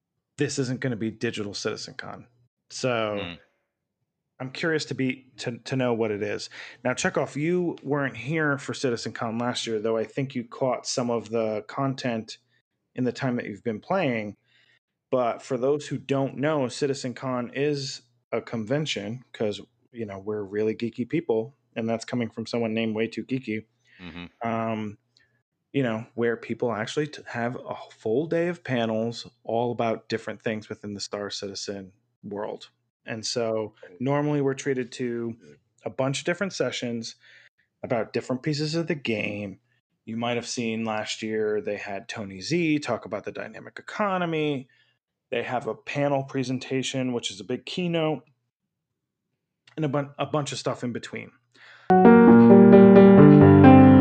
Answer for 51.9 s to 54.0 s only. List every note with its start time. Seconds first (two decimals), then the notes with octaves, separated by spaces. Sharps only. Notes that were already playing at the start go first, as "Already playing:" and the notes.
Already playing: F#3 F#4
52.05 A#3
52.28 A#2
52.50 G3
52.72 G3
52.96 G3
53.18 D3
53.41 G2
53.64 C4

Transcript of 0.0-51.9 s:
this isn't going to be digital citizen con so Hmm. I'm curious to be to, to know what it is. Now, Chekhov, you weren't here for citizen con last year, though I think you caught some of the content in the time that you've been playing. But for those who don't know, citizen con is a convention because you know we're really geeky people, and that's coming from someone named Way Too Geeky. hmm Um, you know, where people actually have a full day of panels all about different things within the Star Citizen world. And so normally we're treated to a bunch of different sessions about different pieces of the game. You might have seen last year they had Tony Z talk about the dynamic economy. They have a panel presentation, which is a big keynote, and a, bun- a bunch of stuff in between.